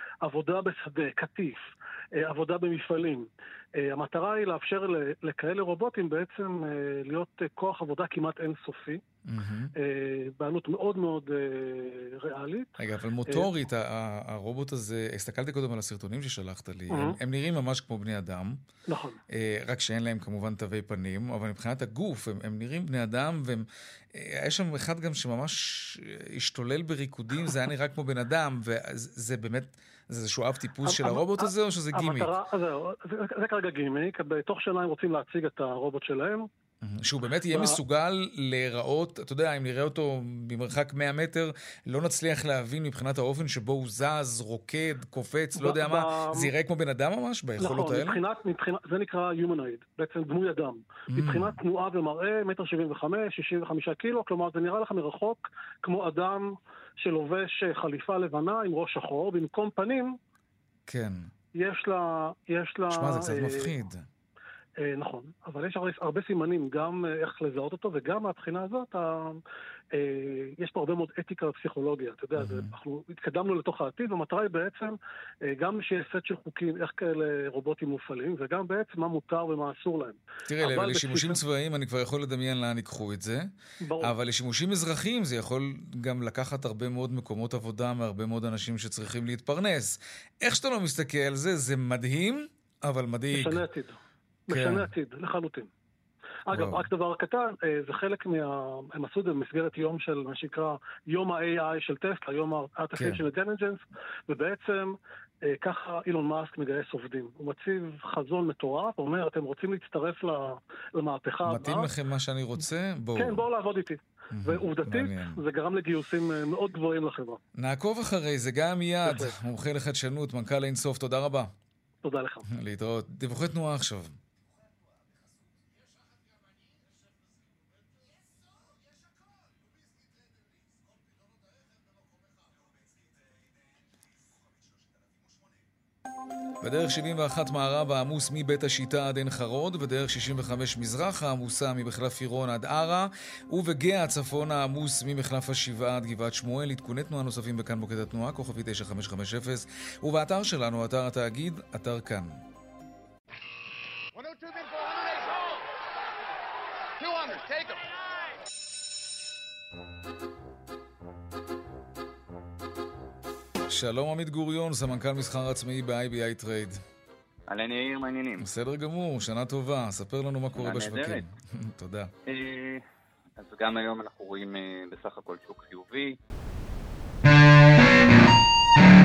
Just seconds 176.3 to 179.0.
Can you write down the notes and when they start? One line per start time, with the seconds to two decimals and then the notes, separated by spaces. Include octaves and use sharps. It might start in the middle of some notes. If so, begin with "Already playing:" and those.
177.25 D3
177.78 B3 C#5
178.09 F2 A#2
178.28 A#5
178.77 D3 F#3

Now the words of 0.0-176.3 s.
עבודה בשדה, קטיף, אה, עבודה במפעלים. אה, המטרה היא לאפשר לכאלה רובוטים בעצם אה, להיות אה, כוח עבודה כמעט אינסופי. Mm-hmm. בעלות מאוד מאוד ריאלית. רגע, אבל מוטורית, הרובוט הזה, הסתכלתי קודם על הסרטונים ששלחת לי, הם, הם נראים ממש כמו בני אדם. נכון. רק שאין להם כמובן תווי פנים, אבל מבחינת הגוף, הם, הם נראים בני אדם, ויש שם אחד גם שממש השתולל בריקודים, זה היה נראה כמו בן אדם, וזה באמת, זה איזשהו אב טיפוס של הרובוט הזה, או שזה גימיק? המטרה, זה כרגע גימיק, בתוך שנה הם רוצים להציג את הרובוט שלהם. שהוא באמת יהיה מסוגל להיראות, אתה יודע, אם נראה אותו במרחק 100 מטר, לא נצליח להבין מבחינת האופן שבו הוא זז, רוקד, קופץ, לא יודע מה, זה יראה כמו בן אדם ממש ביכולות האלה? נכון, מבחינת, זה נקרא Humanoid, בעצם דמוי אדם. מבחינת תנועה ומראה, מטר 75, 65 קילו, כלומר זה נראה לך מרחוק כמו אדם שלובש חליפה לבנה עם ראש שחור, במקום פנים, כן. יש לה... יש לה... שמע, זה קצת אה, מפחיד. אה, נכון, אבל יש הרבה, הרבה סימנים, גם אה, איך לזהות אותו, וגם מהבחינה הזאת, ה, אה, יש פה הרבה מאוד אתיקה ופסיכולוגיה. אתה יודע, mm-hmm. אנחנו התקדמנו לתוך העתיד, והמטרה היא בעצם אה, גם שיהיה סט של חוקים, איך כאלה רובוטים מופעלים, וגם בעצם מה מותר ומה אסור להם. תראה, לשימושים בסיס... צבאיים אני כבר יכול לדמיין לאן ייקחו את זה, ברור. אבל לשימושים אזרחיים זה יכול גם לקחת הרבה מאוד מקומות עבודה מהרבה מאוד אנשים שצריכים להתפרנס. איך שאתה לא מסתכל על זה, זה מדהים, אבל מדאיג. משנה עתיד. כן. משנה עתיד, לחלוטין. אגב, רק דבר קטן, אה, זה חלק מה... הם עשו את זה במסגרת יום של מה שנקרא יום ה-AI של טסלה, יום ה-Artificial כן. Intelligence, ובעצם אה, ככה אילון מאסק מגייס עובדים. הוא מציב חזון מטורף, אומר, אתם רוצים להצטרף למהפכה הבאה? מתאים לכם מה שאני רוצה? בואו. כן, בואו לעבוד איתי. ועובדתית, זה גרם לגיוסים אה, מאוד גבוהים לחברה. נעקוב אחרי זה, גם מיד, מומחה לחדשנות, מנכ"ל אינסוף, תודה רבה. תודה לך. להתראות. דיווחי תנועה עכשיו. בדרך 71 מערב העמוס מבית השיטה עד עין חרוד, בדרך 65 מזרח העמוסה ממחלף עירון עד ערה, ובגהה הצפון העמוס ממחלף השבעה עד גבעת שמואל. עדכוני תנועה נוספים בכאן מוקד התנועה, כוכבית 9550, ובאתר שלנו, אתר התאגיד, אתר כאן. שלום עמית גוריון, סמנכ"ל מסחר עצמאי ב-IBI טרייד. אהלן יאיר, מה העניינים. בסדר גמור, שנה טובה. ספר לנו מה קורה בשווקים. תודה. אה, אז גם היום אנחנו רואים אה, בסך הכל שוק חיובי,